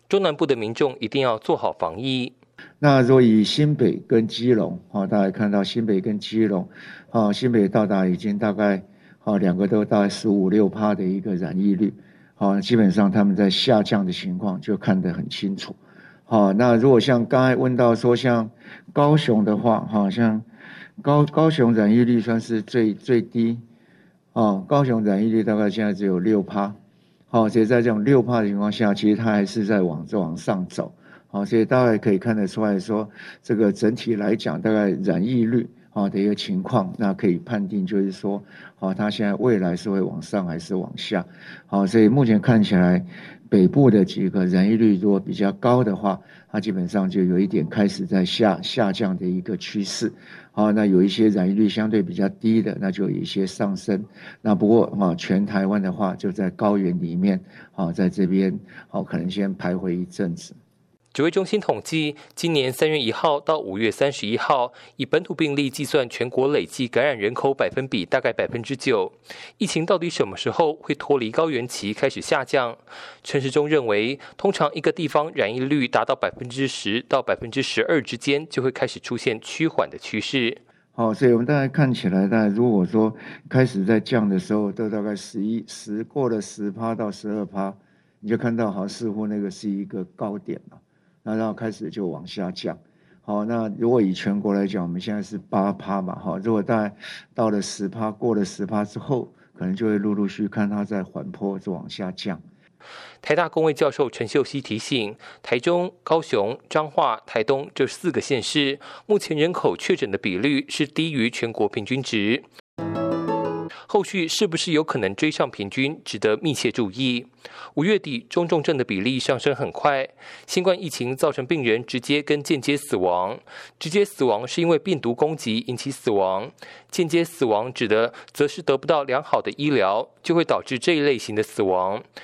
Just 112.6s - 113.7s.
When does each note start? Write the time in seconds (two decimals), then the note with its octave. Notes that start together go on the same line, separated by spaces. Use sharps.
112.78 G#2 E3
112.95 C#5 E5
113.11 B4 D5
113.28 A4 C#5
113.44 G#4 B4